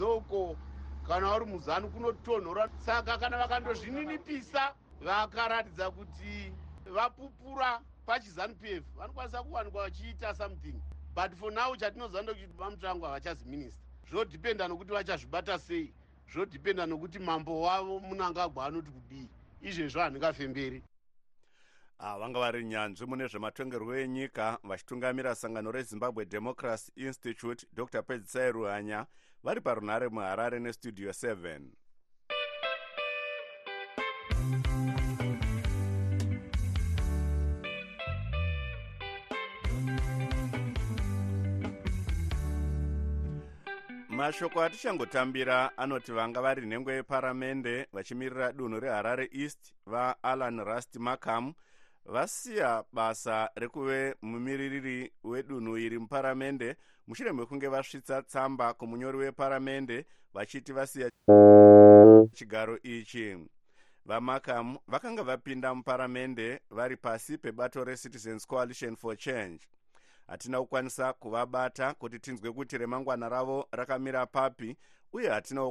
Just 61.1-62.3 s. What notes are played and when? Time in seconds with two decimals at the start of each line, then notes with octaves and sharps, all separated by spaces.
61.29 G#2
62.04 A2